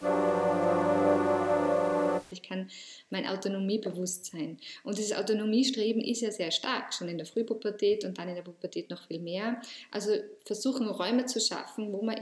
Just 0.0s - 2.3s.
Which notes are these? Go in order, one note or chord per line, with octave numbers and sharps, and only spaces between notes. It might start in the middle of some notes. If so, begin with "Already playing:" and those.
G2 F3 F#3 D4